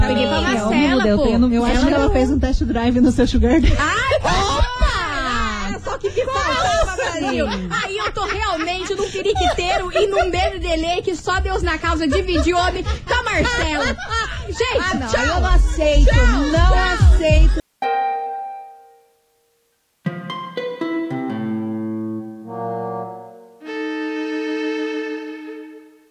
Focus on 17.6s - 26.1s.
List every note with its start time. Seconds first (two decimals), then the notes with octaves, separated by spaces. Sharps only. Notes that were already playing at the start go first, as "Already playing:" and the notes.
17.82 A#4 C5 D#5 G5
20.06 F3
20.30 C6
20.57 B4
20.81 E4
21.10 C3
21.30 A2
22.43 A#2 F#3 A#3
23.62 D#4 A4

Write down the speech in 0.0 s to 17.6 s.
peguei pra é Marcela, eu pô. no- Eu acho que ela fez um test drive no seu sugar daddy. Ai, que que faltava, Brasil. Aí eu tô realmente num periquiteiro e num BBDLE que só Deus na causa dividiu homem com a Marcela. Gente, Ah, não, tchau. eu não aceito. Tchau, não tchau. aceito